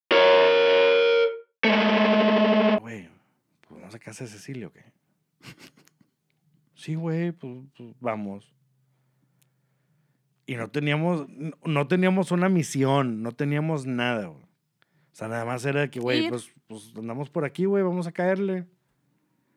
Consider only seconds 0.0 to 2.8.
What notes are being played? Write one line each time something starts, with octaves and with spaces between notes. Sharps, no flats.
A#4 C#5
G#3 A3